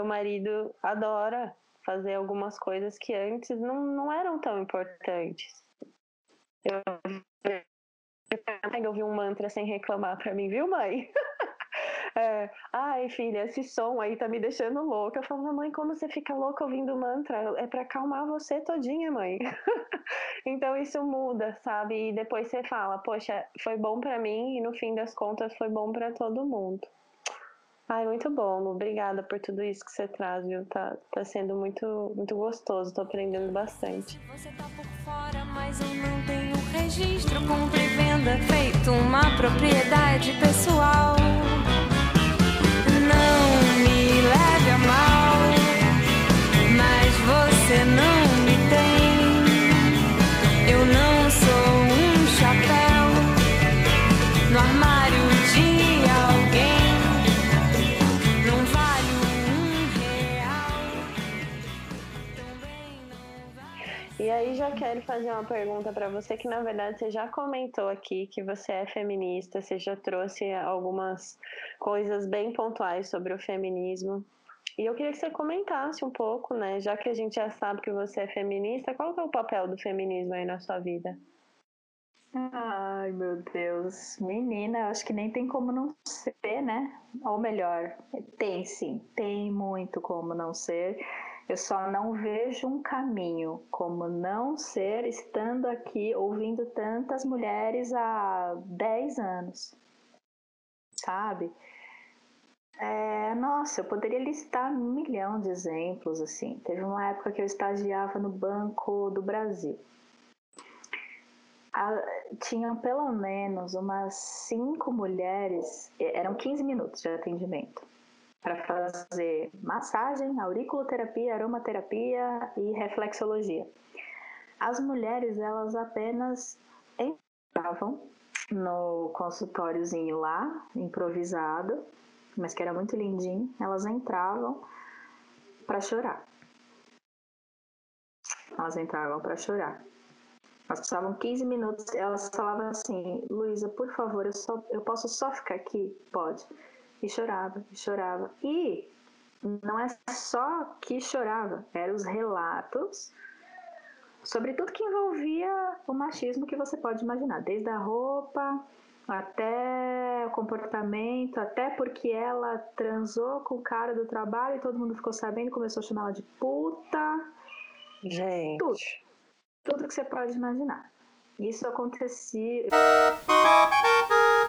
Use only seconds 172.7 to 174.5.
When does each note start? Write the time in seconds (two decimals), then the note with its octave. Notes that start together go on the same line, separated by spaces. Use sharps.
172.72 D#4 A#4 E5 F#5
173.29 D#4 F#4 F#5 C6 C#6 D#6
173.44 E4 D#5 G#5 C#6 D6
173.71 G5 G#5 C#6
173.84 A#4 G5 A5 C#6
174.10 G#4 A#4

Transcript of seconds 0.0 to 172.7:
marido adora fazer algumas coisas que antes não, não eram tão importantes. Eu, eu ouvi um mantra sem reclamar para mim, viu, mãe? É, Ai, filha, esse som aí tá me deixando louca. Eu falo, mãe, como você fica louca ouvindo mantra? É para acalmar você todinha, mãe. então isso muda, sabe? E depois você fala, poxa, foi bom para mim e no fim das contas foi bom para todo mundo. Ai, muito bom, Obrigada por tudo isso que você traz, viu? Tá, tá sendo muito, muito gostoso, tô aprendendo bastante. Você tá por fora, mas eu não tenho registro, compra e venda, feito uma propriedade pessoal me leve a mal, mas você não já quero fazer uma pergunta para você que na verdade você já comentou aqui que você é feminista, você já trouxe algumas coisas bem pontuais sobre o feminismo. E eu queria que você comentasse um pouco, né? Já que a gente já sabe que você é feminista, qual é o papel do feminismo aí na sua vida? Ai, meu Deus. Menina, acho que nem tem como não ser, né? Ou melhor, tem sim, tem muito como não ser. Eu só não vejo um caminho como não ser estando aqui ouvindo tantas mulheres há 10 anos. Sabe? É, nossa, eu poderia listar um milhão de exemplos assim. Teve uma época que eu estagiava no Banco do Brasil. A, tinham pelo menos umas cinco mulheres, eram 15 minutos de atendimento para fazer massagem, auriculoterapia, aromaterapia e reflexologia. As mulheres, elas apenas entravam no consultóriozinho lá, improvisado, mas que era muito lindinho, elas entravam para chorar. Elas entravam para chorar. Elas passavam 15 minutos, elas falavam assim: Luísa, por favor, eu, só, eu posso só ficar aqui? Pode. E chorava, e chorava. E não é só que chorava, eram os relatos sobre tudo que envolvia o machismo que você pode imaginar, desde a roupa até o comportamento, até porque ela transou com o cara do trabalho e todo mundo ficou sabendo, começou a chamar ela de puta. Gente. Tudo. Tudo que você pode imaginar. Isso acontecia,